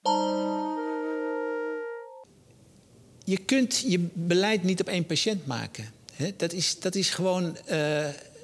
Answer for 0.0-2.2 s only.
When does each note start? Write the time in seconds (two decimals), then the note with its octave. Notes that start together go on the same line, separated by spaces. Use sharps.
0.06 G3 D#4 C5 A5 A#5
0.77 A#4